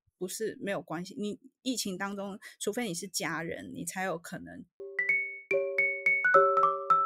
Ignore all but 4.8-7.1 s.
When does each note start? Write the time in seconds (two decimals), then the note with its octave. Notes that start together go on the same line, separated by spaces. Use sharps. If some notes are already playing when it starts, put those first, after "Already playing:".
Already playing: G4 C#5
4.99 B6
5.09 C#7
5.51 G4 C#5 D7
5.78 C#7
6.06 C#7
6.25 F#6
6.34 G4 C#5 E6
6.57 E6
6.63 D6
6.90 E6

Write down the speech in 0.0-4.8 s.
不是没有关系。你疫情当中，除非你是家人，你才有可能